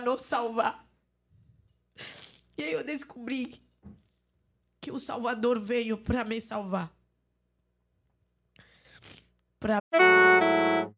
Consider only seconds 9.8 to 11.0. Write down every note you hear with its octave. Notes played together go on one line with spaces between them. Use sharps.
E4
G#2 F#3 A3 F#4
E4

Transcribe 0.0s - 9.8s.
nos salvar. E aí eu descobri que o Salvador veio para me salvar. Para